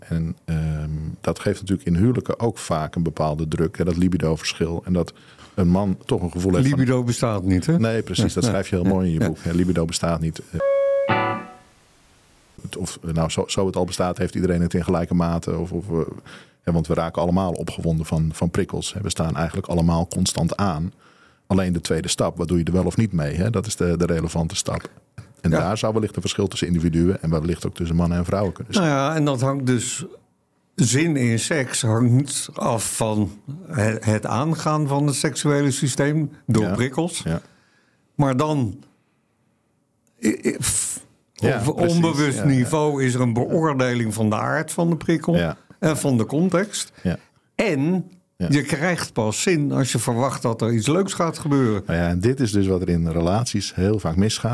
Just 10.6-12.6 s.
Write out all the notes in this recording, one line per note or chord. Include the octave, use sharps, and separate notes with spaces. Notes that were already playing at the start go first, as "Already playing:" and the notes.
Already playing: C#5
A2 F#3 B3 D4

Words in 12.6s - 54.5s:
Of nou, zo, zo het al bestaat, heeft iedereen het in gelijke mate. Of, of, eh, want we raken allemaal opgewonden van, van prikkels. We staan eigenlijk allemaal constant aan. Alleen de tweede stap, wat doe je er wel of niet mee? Hè? Dat is de, de relevante stap. En Ja. daar zou wellicht een verschil tussen individuen en wellicht ook tussen mannen en vrouwen kunnen zijn. Nou ja, en dat hangt dus. Zin in seks hangt af van het, aangaan van het seksuele systeem door Ja. prikkels. Ja. Maar dan. op onbewust niveau is er een beoordeling van de aard van de prikkel en van de context. Ja. En Ja. je krijgt pas zin als je verwacht dat er iets leuks gaat gebeuren. Nou ja, en dit is dus wat er in relaties heel vaak misgaat.